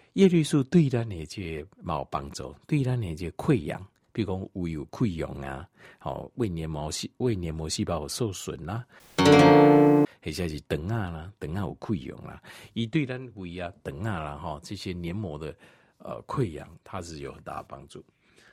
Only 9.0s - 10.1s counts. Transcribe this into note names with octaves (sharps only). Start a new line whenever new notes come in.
F#2
D3
A#3
F3